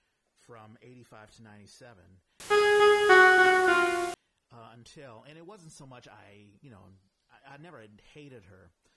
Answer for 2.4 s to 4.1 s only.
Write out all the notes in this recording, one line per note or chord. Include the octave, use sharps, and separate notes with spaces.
G#4
G#4
F#4
F#4
F4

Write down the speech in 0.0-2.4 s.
from 85 to 97,